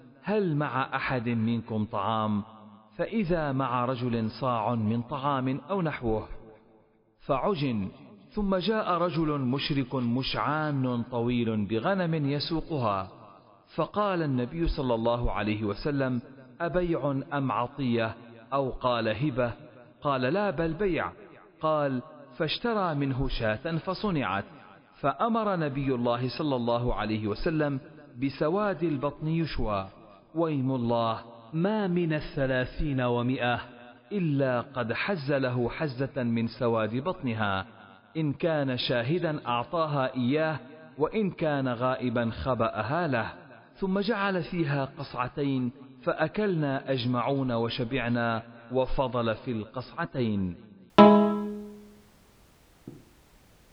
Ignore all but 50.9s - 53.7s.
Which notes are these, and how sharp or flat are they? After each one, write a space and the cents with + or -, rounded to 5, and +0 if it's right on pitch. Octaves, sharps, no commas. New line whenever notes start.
G#3 +0 E4 +0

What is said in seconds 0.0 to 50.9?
هل مع أحد منكم طعام؟ فإذا مع رجل صاع من طعام أو نحوه. فعجن ثم جاء رجل مشرك مشعان طويل بغنم يسوقها. فقال النبي صلى الله عليه وسلم أبيع أم عطية؟ أو قال هبة. قال لا بل بيع. قال فاشترى منه شاة فصنعت. فأمر نبي الله صلى الله عليه وسلم بسواد البطن يشوى. ويم الله ما من الثلاثين ومئة إلا قد حز له حزة من سواد بطنها. إن كان شاهدا أعطاها إياه وإن كان غائبا خبأها له. ثم جعل فيها قصعتين فأكلنا أجمعون وشبعنا وفضل في القصعتين.